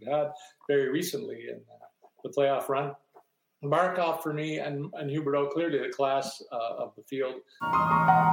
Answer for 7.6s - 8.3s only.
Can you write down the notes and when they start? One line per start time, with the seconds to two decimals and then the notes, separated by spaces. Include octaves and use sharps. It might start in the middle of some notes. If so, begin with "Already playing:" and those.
Already playing: A#5 C#6 F6
7.73 C6 D#6
7.91 A#5 C#6
8.08 F#5 A#5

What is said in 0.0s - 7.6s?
had very recently in uh, the playoff run. Barkov for me and, and Huberdeau clearly the class uh, of the field